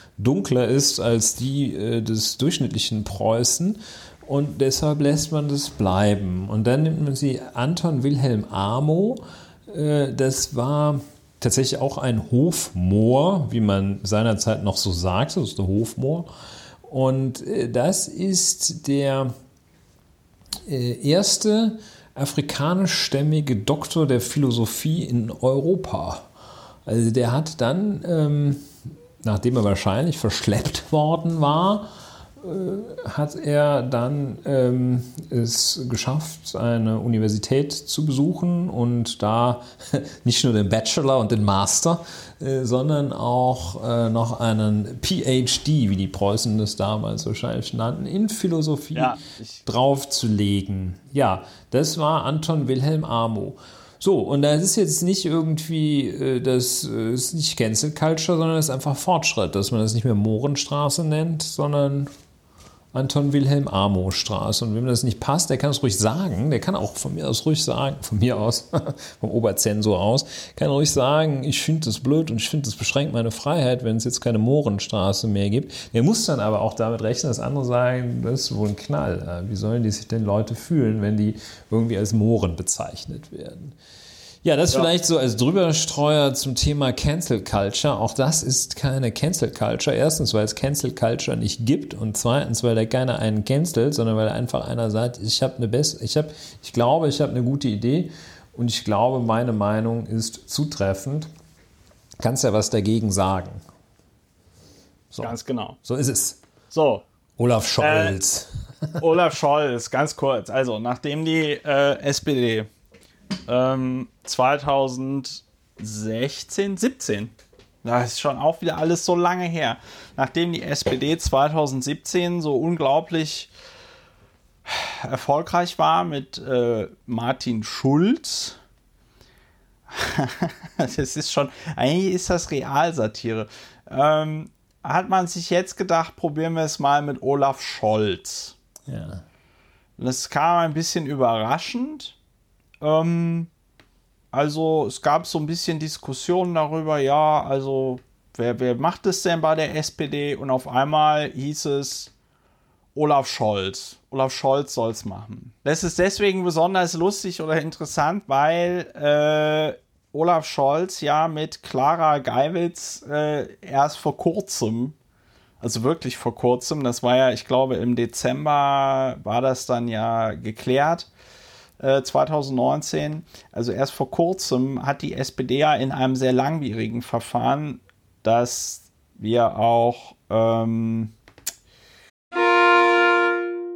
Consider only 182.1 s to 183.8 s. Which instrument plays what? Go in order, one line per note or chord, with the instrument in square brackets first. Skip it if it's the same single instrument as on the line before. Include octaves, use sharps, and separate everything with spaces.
[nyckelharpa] F4 A#4